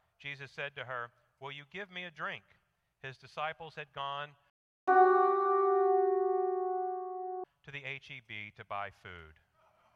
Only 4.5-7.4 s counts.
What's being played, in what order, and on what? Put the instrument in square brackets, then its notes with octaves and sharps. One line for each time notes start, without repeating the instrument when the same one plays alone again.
[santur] F#4 G4